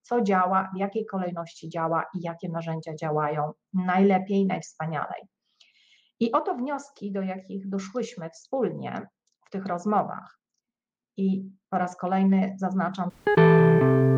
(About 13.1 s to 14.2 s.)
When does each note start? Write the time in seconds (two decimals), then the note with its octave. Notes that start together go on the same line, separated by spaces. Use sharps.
13.27 G#4
13.37 E3 G4 A4
13.58 C2
13.81 C3